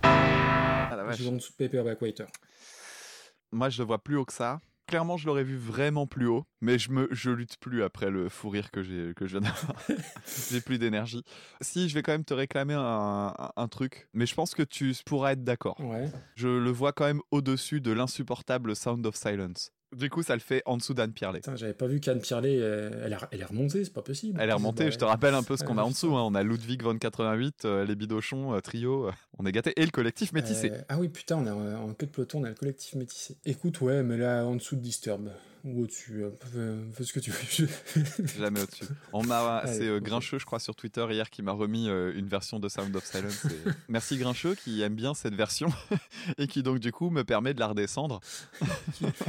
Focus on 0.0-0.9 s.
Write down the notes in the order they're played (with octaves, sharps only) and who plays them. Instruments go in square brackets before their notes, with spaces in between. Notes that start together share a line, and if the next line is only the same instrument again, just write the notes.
[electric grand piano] G#1 D#2 C3 E5 B5 E6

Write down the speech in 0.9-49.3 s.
Ah. J'y vois en dessous de Paperback Waiter. Moi, je le vois plus haut que ça. Clairement, je l'aurais vu vraiment plus haut, mais je me, je lutte plus après le fou rire que j'ai, que je viens d'avoir. j'ai plus d'énergie. Si, je vais quand même te réclamer un, truc, mais je pense que tu pourras être d'accord. Ouais. Je le vois quand même au-dessus de l'insupportable Sound of Silence. Du coup, ça le fait en dessous d'Anne Pierlet. Putain, j'avais pas vu qu'Anne Pierlet, euh, elle, a- elle est remontée, c'est pas possible. Elle est remontée, Bah, je te rappelle un peu ce qu'on a en dessous. hein. On a Ludwig von 88, euh, les Bidochons, euh, trio, on est gâtés. Et le collectif métissé. Ah oui, putain, on a en queue de peloton, on a le collectif métissé. Écoute, ouais, mais là, en dessous de Disturb, ou au-dessus, euh, fais, ce que tu veux. Jamais au-dessus. On m'a, c'est euh. Grincheux, je crois, sur Twitter hier qui m'a remis euh, une version de Sound of Silence. Et Merci Grincheux qui aime bien cette version et qui donc du coup me permet de la redescendre.